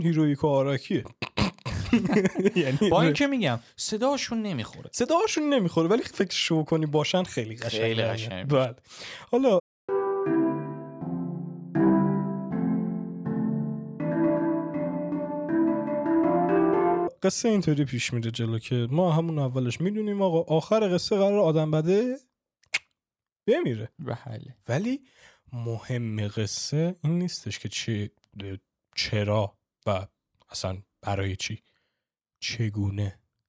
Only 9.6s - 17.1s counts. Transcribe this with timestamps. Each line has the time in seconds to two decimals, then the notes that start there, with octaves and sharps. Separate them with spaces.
9.89 G4 B4
10.26 D3 A3 C4 E4
11.01 D3 F3 C4
11.75 D3 G3 C4 E4
12.51 F3 A3 C4
13.25 D3 F3 A3 C4
14.00 E3 A3 C4 D4
14.12 E4
14.24 D4
14.37 E4
14.74 F3 C4 D4
15.12 D4
15.49 D3 A3 C4 E4
15.67 D4
15.87 D4
16.06 E4
16.23 F3 C4 D4 F4
16.49 E4 G4
16.73 F4 A4